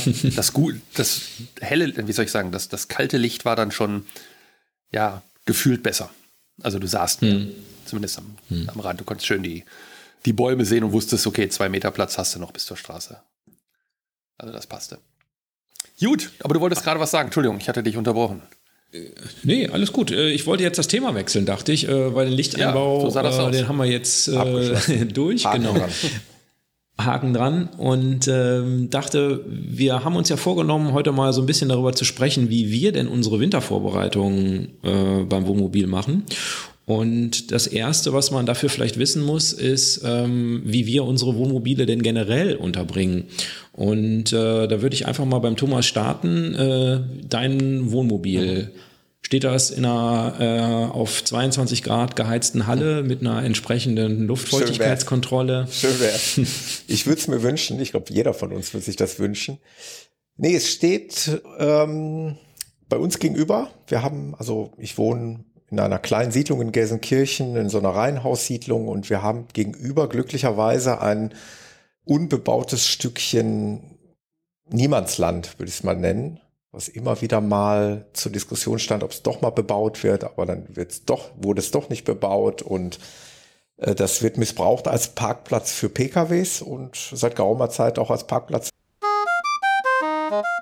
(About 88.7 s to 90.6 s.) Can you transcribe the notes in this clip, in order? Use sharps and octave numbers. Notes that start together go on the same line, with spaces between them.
G#4
F5
D6
G5
C5
D#4
G#3
F5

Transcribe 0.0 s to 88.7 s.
das gut, das helle, wie soll ich sagen, das, das kalte Licht war dann schon, ja, gefühlt besser. Also du mehr, hm. zumindest am, hm. am Rand. Du konntest schön die, die Bäume sehen und wusstest, okay, zwei Meter Platz hast du noch bis zur Straße. Also das passte. Gut, aber du wolltest gerade was sagen. Entschuldigung, ich hatte dich unterbrochen. Nee, alles gut. Äh, ich wollte jetzt das Thema wechseln, dachte ich, äh, weil den Lichteinbau, ja, so äh, den haben wir jetzt äh, durch. Haken genau. Haken dran und ähm, dachte, wir haben uns ja vorgenommen, heute mal so ein bisschen darüber zu sprechen, wie wir denn unsere Wintervorbereitungen äh, beim Wohnmobil machen. Und das Erste, was man dafür vielleicht wissen muss, ist, ähm, wie wir unsere Wohnmobile denn generell unterbringen. Und äh, da würde ich einfach mal beim Thomas starten. Äh, dein Wohnmobil, steht das in einer äh, auf 22 Grad geheizten Halle mit einer entsprechenden Luftfeuchtigkeitskontrolle? Schön wäre. Schön wär. Ich würde es mir wünschen. Ich glaube, jeder von uns würde sich das wünschen. Nee, es steht ähm, bei uns gegenüber. Wir haben, also ich wohne in einer kleinen Siedlung in Gelsenkirchen, in so einer Reihenhaussiedlung und wir haben gegenüber glücklicherweise ein unbebautes Stückchen Niemandsland, würde ich es mal nennen, was immer wieder mal zur Diskussion stand, ob es doch mal bebaut wird, aber dann wird's doch, wurde es doch nicht bebaut und äh, das wird missbraucht als Parkplatz für PKWs und seit geraumer Zeit auch als Parkplatz